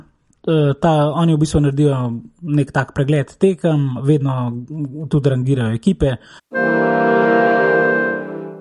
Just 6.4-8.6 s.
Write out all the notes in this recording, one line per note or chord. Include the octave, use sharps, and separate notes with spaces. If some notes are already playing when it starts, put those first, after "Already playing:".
D3 E3 G3 A#3 C5